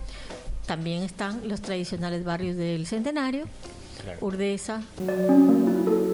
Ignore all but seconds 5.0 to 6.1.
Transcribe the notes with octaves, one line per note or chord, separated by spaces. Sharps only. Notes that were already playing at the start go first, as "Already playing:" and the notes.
Already playing: F#3
D5
C#4
A#3
E4
A4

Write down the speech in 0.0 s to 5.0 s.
También están los tradicionales barrios del Centenario, Claro. Urdesa,